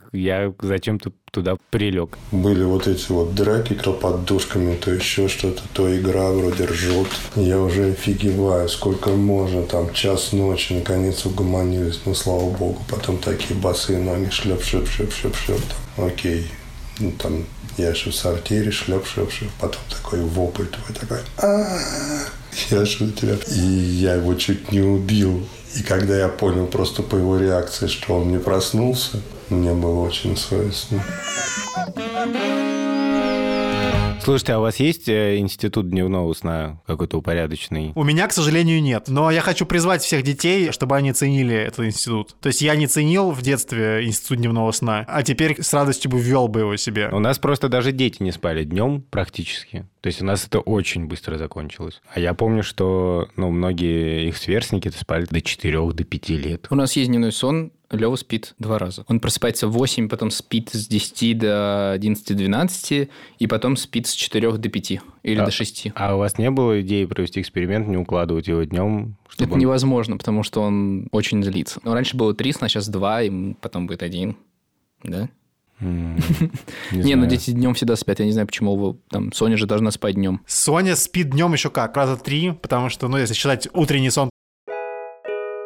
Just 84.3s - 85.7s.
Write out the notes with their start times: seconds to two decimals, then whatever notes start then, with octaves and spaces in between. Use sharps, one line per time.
84.68 G#4 B4 E5 G#5
85.25 G#4 B4 D#5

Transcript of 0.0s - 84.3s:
я зачем-то туда прилег. Были вот эти вот драки, то подушками, то еще что-то, то игра вроде ржет. Я уже офигеваю, сколько можно, там час ночи, наконец угомонились, ну слава богу. Потом такие босые ноги, шлеп, шлеп, шлеп, шлеп, шлеп, окей. Ну, там я же в сортире, шлеп, шлеп, шлеп. Потом такой вопль твой такой. Я же тебя... И я его чуть не убил. И когда я понял просто по его реакции, что он не проснулся, мне было очень совестно. Слушайте, а у вас есть э, институт дневного сна какой-то упорядоченный? У меня, к сожалению, нет. Но я хочу призвать всех детей, чтобы они ценили этот институт. То есть я не ценил в детстве институт дневного сна, а теперь с радостью бы ввел бы его себе. У нас просто даже дети не спали днем практически. То есть у нас это очень быстро закончилось. А я помню, что ну, многие их сверстники спали до 4 до 5 лет. У нас есть дневной сон, Лева спит два раза. Он просыпается в 8, потом спит с 10 до 11-12, и потом спит с 4 до 5 или а, до 6. А у вас не было идеи провести эксперимент, не укладывать его днем? Это он... невозможно, потому что он очень злится. Но раньше было 3 сна, сейчас 2, и потом будет один. Да? Не, ну дети днем всегда спят. Я не знаю, почему там Соня же должна спать днем. Соня спит днем еще как, раза три, потому что, ну, если считать утренний сон